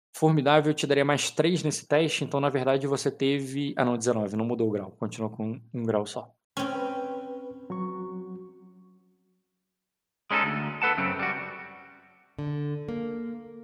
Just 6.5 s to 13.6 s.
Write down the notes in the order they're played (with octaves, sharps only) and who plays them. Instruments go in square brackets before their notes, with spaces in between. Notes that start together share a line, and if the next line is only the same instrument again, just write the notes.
[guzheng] C4 C#4
[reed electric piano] B4 G5
F#3 F#4 C#6
[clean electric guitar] G#3 C#4 D#4 G4 A4
D2
A4 B4 F#5 A5
F#2 C#3 C4
G3 F#4
[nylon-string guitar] D3
A#3